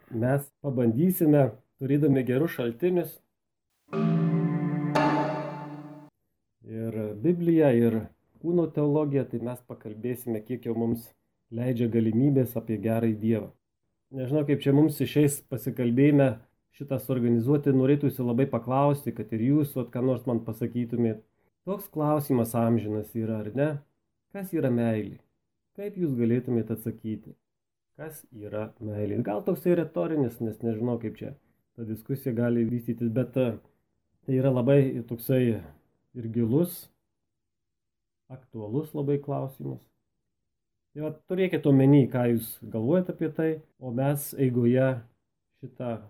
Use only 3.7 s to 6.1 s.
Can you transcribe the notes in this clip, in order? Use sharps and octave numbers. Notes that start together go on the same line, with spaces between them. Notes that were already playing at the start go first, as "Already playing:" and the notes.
D3 E3 F3 A3 G4
D#3 D4